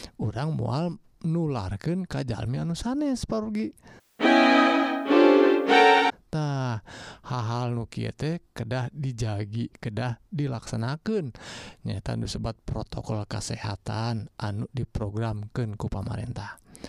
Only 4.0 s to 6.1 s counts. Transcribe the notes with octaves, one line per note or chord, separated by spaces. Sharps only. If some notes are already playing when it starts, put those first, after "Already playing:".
B3 C#4 E4 D#5 G5 G#5
C#4 D4 F4 G4 A4 C5
C#4 A4 A#4 F#5 G5 A#5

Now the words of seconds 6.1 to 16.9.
eta hal-hal nukiete kedah dijagi kedah dilaksanakan nyata disebat protokol kesehatan anu diprogramkan ku pamarentah.